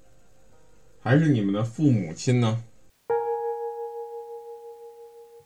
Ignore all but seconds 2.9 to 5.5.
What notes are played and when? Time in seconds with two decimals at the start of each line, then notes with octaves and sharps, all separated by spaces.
3.10 A#4 G#5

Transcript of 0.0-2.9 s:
还是你们的父母亲呢，